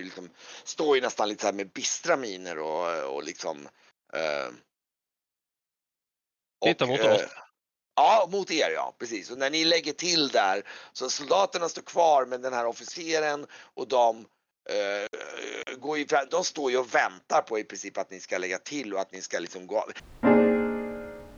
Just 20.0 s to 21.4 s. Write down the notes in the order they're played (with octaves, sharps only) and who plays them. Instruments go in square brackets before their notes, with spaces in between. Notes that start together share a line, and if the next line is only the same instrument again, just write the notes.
[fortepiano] A#3 C4 D4 D#4 G#4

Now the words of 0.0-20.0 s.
liksom, står ju nästan lite så här med bistra miner och, och liksom. Eh, Titta mot oss. Ja, mot er ja, precis. Och när ni lägger till där så soldaterna står kvar men den här officeren och de eh, går ju fram, de står ju och väntar på i princip att ni ska lägga till och att ni ska liksom gå.